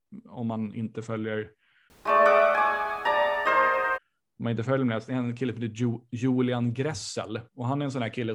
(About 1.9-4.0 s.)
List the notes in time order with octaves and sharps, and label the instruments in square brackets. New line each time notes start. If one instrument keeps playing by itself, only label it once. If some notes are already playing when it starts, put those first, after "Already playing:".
[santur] G#3 A3 D5
D#5 E5 F#5 D6
G#5 D6
D5 A5 A#5
A#4 C5 D#5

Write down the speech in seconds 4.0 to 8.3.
om man inte följer MLS. Det är en kille som heter Julian Gressel och han är en sån här kille